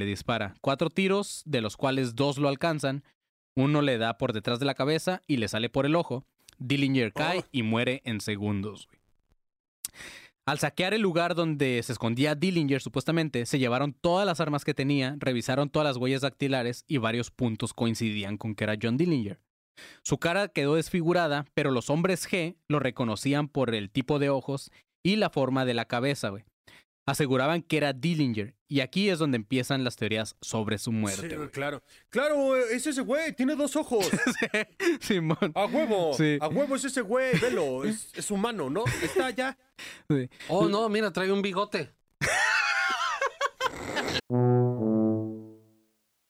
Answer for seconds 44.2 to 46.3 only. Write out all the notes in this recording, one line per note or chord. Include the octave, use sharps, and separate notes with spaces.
B2
A2